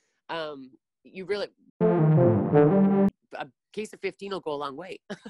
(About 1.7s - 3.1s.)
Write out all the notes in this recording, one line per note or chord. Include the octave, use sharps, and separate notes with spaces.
F3 A3
D#3
C3 F3
A2
G2
G2
D3 D#3
G3
G3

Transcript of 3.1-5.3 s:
a case of 15 will go a long way.